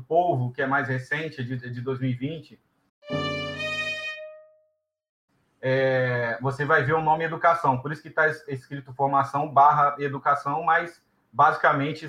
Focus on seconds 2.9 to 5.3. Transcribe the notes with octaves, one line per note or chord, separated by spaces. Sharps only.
F#2 D3 G#3 B3 D5
D#5